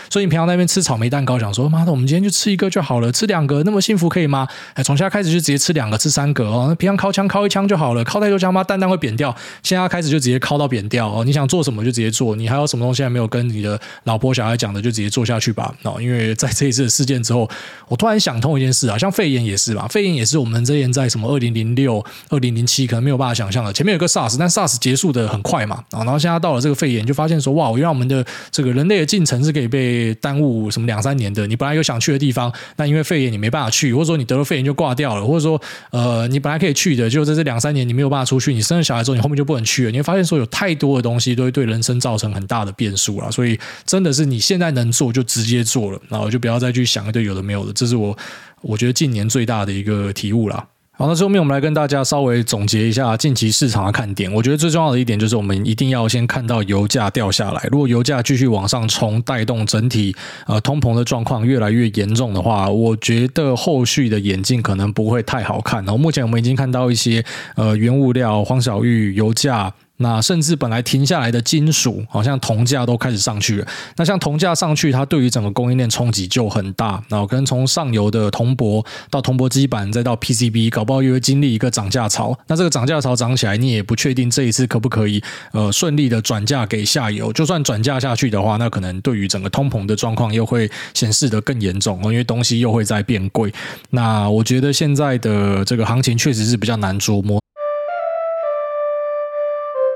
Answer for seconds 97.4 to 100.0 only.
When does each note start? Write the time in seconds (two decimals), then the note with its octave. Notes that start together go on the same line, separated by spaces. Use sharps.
97.56 D5
97.88 F5
97.99 E5
98.36 E5
98.43 D5
99.31 D5
99.74 C5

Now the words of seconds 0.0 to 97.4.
所以你平常在那边吃草莓蛋糕，想说妈的，我们今天就吃一个就好了，吃两个那么幸福可以吗？哎，从现在开始就直接吃两个、吃三个哦。那平常靠枪靠一枪就好了，靠太多枪，妈蛋蛋会扁掉。现在开始就直接靠到扁掉哦。你想做什么就直接做，你还有什么东西还没有跟你的老婆小孩讲的，就直接做下去吧。哦，因为在这一次的事件之后，我突然想通一件事啊，像肺炎也是嘛，肺炎也是我们之前在什么二零零六、二零零七可能没有办法想象的。前面有个 SARS，但 SARS 结束的很快嘛，然后现在到了这个肺炎。就发现说，哇，我让我们的这个人类的进程是可以被耽误什么两三年的。你本来有想去的地方，那因为肺炎你没办法去，或者说你得了肺炎就挂掉了，或者说呃，你本来可以去的，就在这两三年你没有办法出去，你生了小孩之后，你后面就不能去了。你会发现说，有太多的东西都会对人生造成很大的变数了。所以真的是你现在能做就直接做了，然后就不要再去想一堆有的没有的。这是我我觉得近年最大的一个体悟了。好，那最后面我们来跟大家稍微总结一下近期市场的看点。我觉得最重要的一点就是，我们一定要先看到油价掉下来。如果油价继续往上冲，带动整体呃通膨的状况越来越严重的话，我觉得后续的演进可能不会太好看。然后目前我们已经看到一些呃原物料、黄小玉、油价。那甚至本来停下来的金属，好像铜价都开始上去了。那像铜价上去，它对于整个供应链冲击就很大。然后跟从上游的铜箔到铜箔基板，再到 PCB，搞不好又会经历一个涨价潮。那这个涨价潮涨起来，你也不确定这一次可不可以呃顺利的转嫁给下游。就算转嫁下去的话，那可能对于整个通膨的状况又会显示得更严重，因为东西又会在变贵。那我觉得现在的这个行情确实是比较难捉摸。